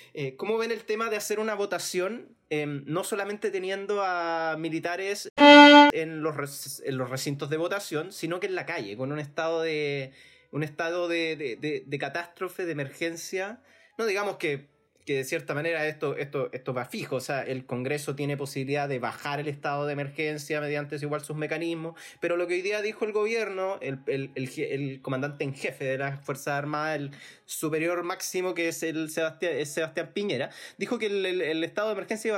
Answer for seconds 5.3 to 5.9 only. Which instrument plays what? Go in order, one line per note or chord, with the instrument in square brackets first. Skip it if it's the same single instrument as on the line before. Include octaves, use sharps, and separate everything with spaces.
[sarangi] D4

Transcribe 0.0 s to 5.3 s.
Eh, ¿Cómo ven el tema de hacer una votación em, no solamente teniendo a militares